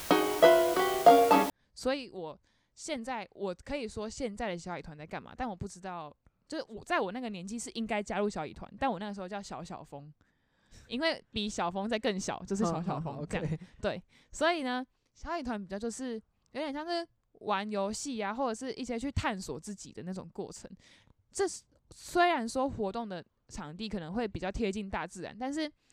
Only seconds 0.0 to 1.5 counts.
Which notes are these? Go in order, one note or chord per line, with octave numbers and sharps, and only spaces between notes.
D#4 F#4 G#4
F4 B4 E5
F#4 G4
C#4 A#4 F5
G3 C#4 D#4 G#4 A5